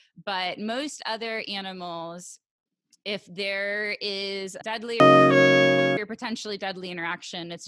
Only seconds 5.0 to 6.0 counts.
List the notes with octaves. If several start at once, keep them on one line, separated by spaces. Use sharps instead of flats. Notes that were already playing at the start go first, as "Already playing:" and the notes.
Already playing: C#3 F#3 A#3 D#4 D#5
C#5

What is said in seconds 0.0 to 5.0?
But most other animals if there is deadly